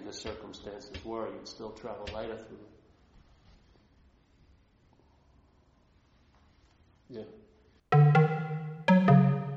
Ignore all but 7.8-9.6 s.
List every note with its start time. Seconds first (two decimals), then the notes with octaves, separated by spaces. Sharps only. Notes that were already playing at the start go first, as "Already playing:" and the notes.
7.92 D3
8.15 D#3
8.88 F#3
9.08 C#3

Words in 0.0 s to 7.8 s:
the circumstances were, you'd still travel lighter through them. Yeah.